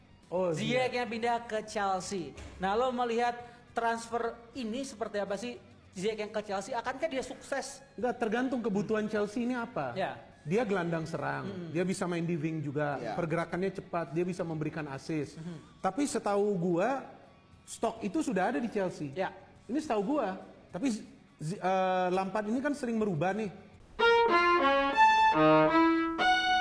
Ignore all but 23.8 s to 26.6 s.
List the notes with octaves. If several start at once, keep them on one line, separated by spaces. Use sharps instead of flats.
A#4
F4
C#4
A5
D#3
E4
F#5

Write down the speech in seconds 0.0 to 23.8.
Oh, Ziyech yang pindah ke Chelsea. Nah, lo melihat transfer ini seperti apa sih? Ziyech yang ke Chelsea, akankah dia sukses? Enggak tergantung kebutuhan Chelsea ini apa. Ya. Dia gelandang serang, dia bisa main di wing juga, Ya. pergerakannya cepat, dia bisa memberikan assist. Tapi setahu gua stok itu sudah ada di Chelsea. Ya. Ini setahu gua. Tapi eh, Lampard ini kan sering merubah nih.